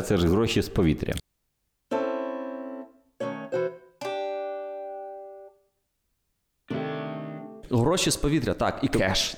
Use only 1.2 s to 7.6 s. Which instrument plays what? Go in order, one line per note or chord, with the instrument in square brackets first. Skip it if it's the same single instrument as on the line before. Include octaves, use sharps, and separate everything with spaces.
[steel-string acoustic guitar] C4 C#4 E4 A4
D#3 G#3 A3 C#4 C#5
E3 F#4 C5
[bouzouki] D4 G4
[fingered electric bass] C3 [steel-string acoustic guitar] D#3 [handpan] A3 G4 [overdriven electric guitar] D4 E5